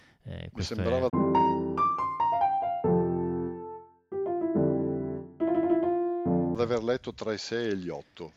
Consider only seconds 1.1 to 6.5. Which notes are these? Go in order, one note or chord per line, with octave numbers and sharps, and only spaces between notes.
F2 E3 G3 C6
A#5
D6
C6
A#5
F5
G5
F5
F2 C3 F3 A4
G4
F4
E4
F2 D3 G3
E4
F4
E4
F4
E4
F4
F2 D3 F3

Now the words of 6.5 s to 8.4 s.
di aver letto tra i 6 e gli 8.